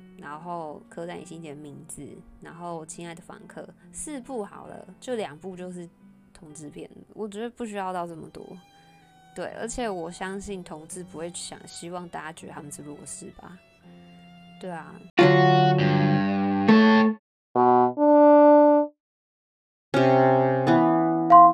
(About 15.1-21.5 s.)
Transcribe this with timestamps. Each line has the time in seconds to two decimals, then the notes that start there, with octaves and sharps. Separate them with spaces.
15.19 D3 F#3 F4 F#4
15.79 G2
16.69 A3 C#5 A5
17.55 B2
17.99 D4
19.94 C3 C#4
20.67 E3 B3
21.30 F5 C6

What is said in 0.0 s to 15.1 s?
然后《刻在你心底的名字》，然后《亲爱的房客》，四部好了，就两部就是同志片，我觉得不需要到这么多。对，而且我相信同志不会想希望大家觉得他们是弱势吧？对啊，